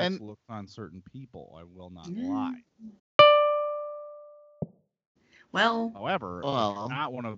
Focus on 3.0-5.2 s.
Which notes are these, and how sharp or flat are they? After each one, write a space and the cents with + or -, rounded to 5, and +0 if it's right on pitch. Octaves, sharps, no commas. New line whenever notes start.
D5 +10